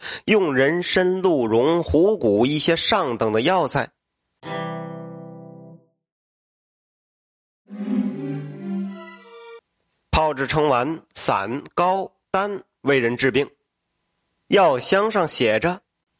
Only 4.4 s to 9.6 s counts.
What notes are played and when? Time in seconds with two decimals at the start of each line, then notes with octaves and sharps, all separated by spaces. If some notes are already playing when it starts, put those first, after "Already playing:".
4.43 C3 E3 G3
7.65 G3 G#3 B3 C4 F#4 G#4
8.02 D3 C#4 G4
8.43 G3 F4
8.77 E5 B5 E6 F6
9.11 A#4 D6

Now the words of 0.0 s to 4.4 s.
用人参、鹿茸、虎骨一些上等的药材，